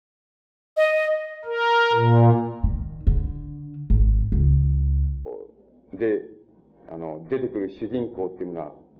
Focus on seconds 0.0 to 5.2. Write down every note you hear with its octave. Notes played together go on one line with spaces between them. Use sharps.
D#5
A#4
A#2
D#3
D3
G#1
C#2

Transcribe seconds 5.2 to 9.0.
で、あの、出てくる主人公っていうのは、